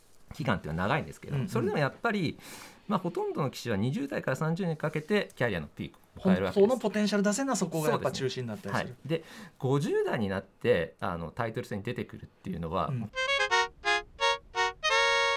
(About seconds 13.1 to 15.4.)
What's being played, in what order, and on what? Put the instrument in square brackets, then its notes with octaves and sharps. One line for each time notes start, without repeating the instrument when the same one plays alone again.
[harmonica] C5
C#5
G#4 C5
F#4 A#4
F4 G#4
A#4 C#5
F#4 A#4
D#5
A#4 C#5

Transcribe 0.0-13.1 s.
期間っていうのは長いんですけれどそれでもやっぱり、まあ、ほとんどの棋士は20代から30年かけてキャリアのピークを迎えるわけです。本当のポテンシャル出せるのはそこがやっぱ中心になったりはする。い、で 50代になってあのタイトル戦に出てくるっていうのは、うん。